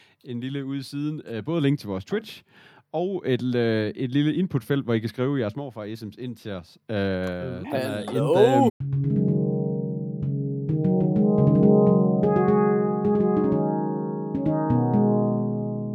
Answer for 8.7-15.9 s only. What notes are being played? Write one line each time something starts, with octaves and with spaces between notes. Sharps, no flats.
C#3
C#3
D#3
G#3
F#3
D#3
C#3
D#3
F#3
D#3
G#3
C#3
D#3
F#3
G#3
F#3
G#4
F#4
G#3 G#4
G#3 G#4
G#4
F#3 F#4
D#4
C#4
D#3 D#4
C#4
D#3 D#4
B2 B3
G#3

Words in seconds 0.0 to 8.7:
en lille ude i siden, øh, både link til vores Twitch, og et, øh, et lille inputfelt, hvor I kan skrive jeres morfar isms ind til os. Øh, den er in Hello.